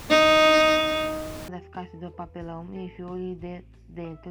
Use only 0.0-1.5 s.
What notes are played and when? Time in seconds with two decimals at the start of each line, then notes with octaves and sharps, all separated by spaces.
0.10 D#4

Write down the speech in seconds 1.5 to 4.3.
das caixas do papelão e enfiou-lhe de dentro